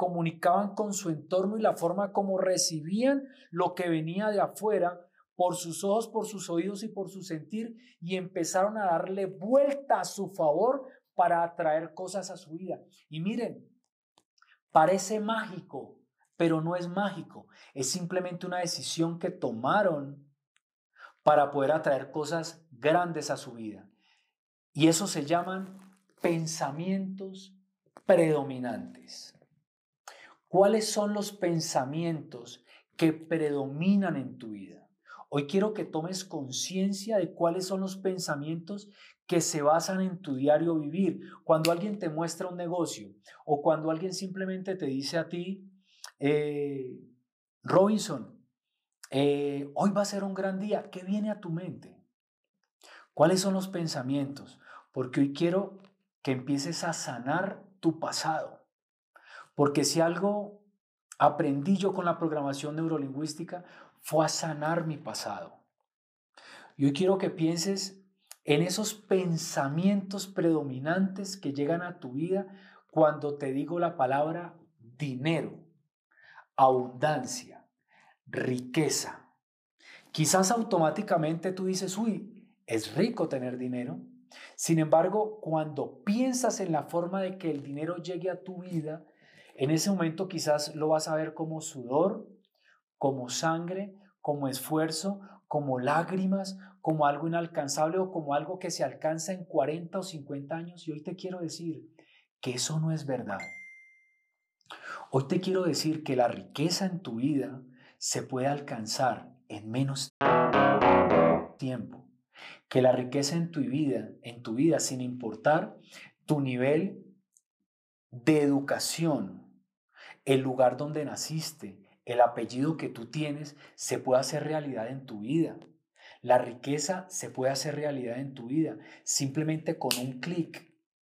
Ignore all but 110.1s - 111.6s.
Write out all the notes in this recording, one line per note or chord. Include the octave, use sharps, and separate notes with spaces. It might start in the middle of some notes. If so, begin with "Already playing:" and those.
C#3
B2 E3
G#2 C#3
F#2 B2
E2 G#2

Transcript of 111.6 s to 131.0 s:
tiempo. Que la riqueza en tu vida, en tu vida, sin importar tu nivel de educación, el lugar donde naciste, el apellido que tú tienes se puede hacer realidad en tu vida. La riqueza se puede hacer realidad en tu vida simplemente con un clic